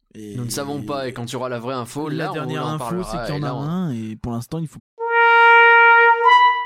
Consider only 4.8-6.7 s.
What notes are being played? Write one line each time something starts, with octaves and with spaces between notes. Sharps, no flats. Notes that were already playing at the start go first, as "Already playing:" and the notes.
A#4
B5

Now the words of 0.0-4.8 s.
et- Nous ne savons pas, et quand tu auras la vraie info, la là, dernière on en info, c'est qu'il y en a on- un, et pour l'instant, il faut